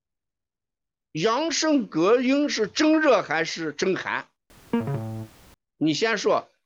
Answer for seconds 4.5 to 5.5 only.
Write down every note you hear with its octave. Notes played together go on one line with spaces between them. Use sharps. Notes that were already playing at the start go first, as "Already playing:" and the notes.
A#3
A2
C#3
A2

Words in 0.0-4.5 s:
阳盛隔阴是蒸热还是蒸寒？